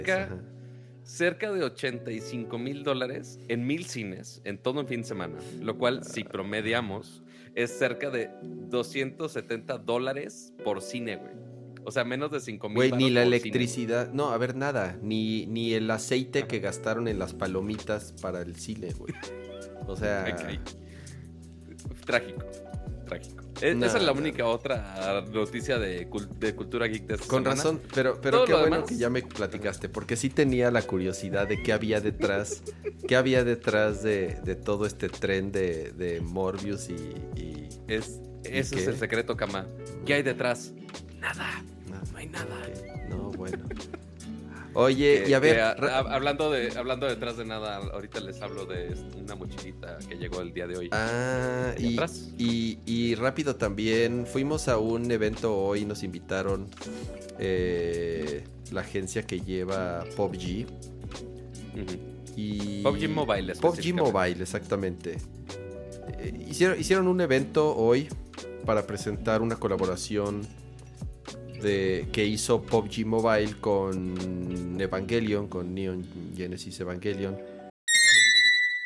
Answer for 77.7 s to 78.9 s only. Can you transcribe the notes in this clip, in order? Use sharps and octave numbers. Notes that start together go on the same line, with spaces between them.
A#6
C7
A#6
A6
B6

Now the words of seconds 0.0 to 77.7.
Cerca- ajá. Cerca de 85 mil dólares en mil cines en todo un fin de semana. Lo cual, si promediamos, es cerca de 270 dólares por cine, güey. O sea, menos de 5 mil Güey, ni la cine. electricidad, no, a ver, nada, ni, ni el aceite que gastaron en las palomitas para el cine, güey. O sea. Trágico, trágico. E- No, Esa es la no. única otra noticia de, de cultura geek de esta con semana. razón, pero, pero Todo qué bueno demás- que ya me platicaste, porque sí tenía la curiosidad de qué había detrás, qué había detrás de, de todo este tren de, de Morbius y... y- Es, ese qué? es el secreto, Cama. ¿Qué hay detrás? Nada. No, No hay nada. no, bueno. Oye, Que- y a ver, a- a- hablando, de, hablando detrás de nada, ahorita les hablo de una mochilita que llegó el día de hoy. Ah, ¿Y atrás? y- y rápido también, fuimos a un evento hoy, nos invitaron eh, la agencia que lleva PUBG. Ujú. Y PUBG Mobile, PUBG. Mobile, exactamente. Eh, hicieron, hicieron un evento hoy para presentar una colaboración de, que hizo PUBG Mobile con Evangelion, con Neon Genesis Evangelion,